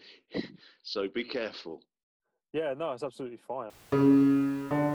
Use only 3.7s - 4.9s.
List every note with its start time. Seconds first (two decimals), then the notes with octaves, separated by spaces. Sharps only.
3.92 C#3
4.71 D3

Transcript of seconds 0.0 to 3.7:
so be careful. yeah. No, it's absolutely fine.